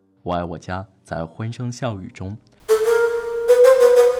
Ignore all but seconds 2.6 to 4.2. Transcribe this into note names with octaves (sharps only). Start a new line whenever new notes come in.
A4
A#4
B4
C5
B4
B4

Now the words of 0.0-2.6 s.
我爱我家在欢声笑语中，